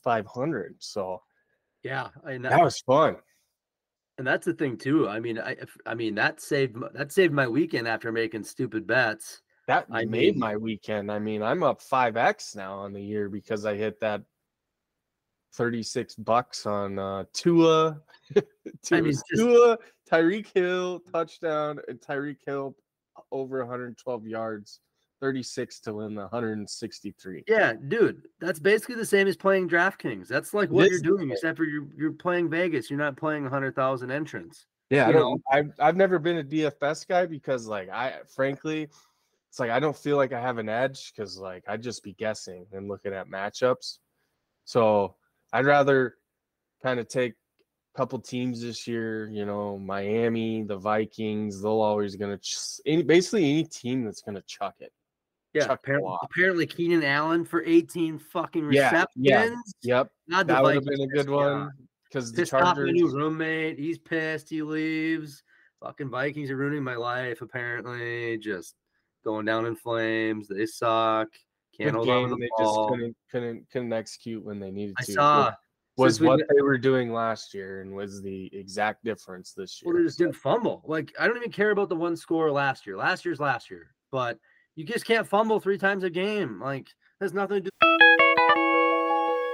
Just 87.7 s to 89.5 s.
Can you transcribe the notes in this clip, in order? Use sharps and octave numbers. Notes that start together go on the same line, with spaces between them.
E4 E5
B4 G#5
C#5 E5
B4 G#5
D5
E4 C#5
B4
E5
G#5
B4